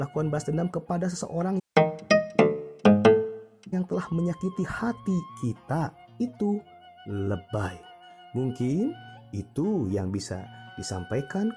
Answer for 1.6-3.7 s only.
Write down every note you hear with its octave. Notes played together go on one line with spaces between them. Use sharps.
D#3
D#5
D2
G#2
A2